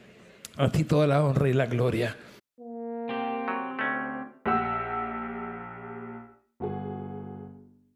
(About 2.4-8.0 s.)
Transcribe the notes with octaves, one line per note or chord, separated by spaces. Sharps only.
A#3
C4 G4
F#3
D2 A3 C#4
A#1 G4 F#5 E6
G1 F#4 G#4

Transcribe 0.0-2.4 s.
A ti toda la honra y la gloria,